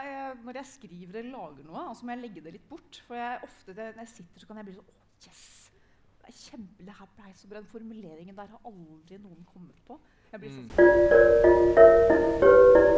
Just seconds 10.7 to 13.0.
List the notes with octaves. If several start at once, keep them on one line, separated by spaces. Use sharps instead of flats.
F4 D5
A#4 C#5 D5
F4 D#5
A#4 C#5 E5
E4 D#5
G4 B4 C#5
E4 D5